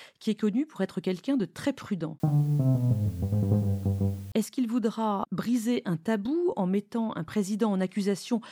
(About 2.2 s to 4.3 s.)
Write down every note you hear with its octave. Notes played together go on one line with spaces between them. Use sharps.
D#3
D3
C3
B2
G#2
F2
G2
G#2
G2
G#2
G2
G2
G2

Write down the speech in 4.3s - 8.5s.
Est-ce qu'il voudra briser un tabou en mettant un président en accusation?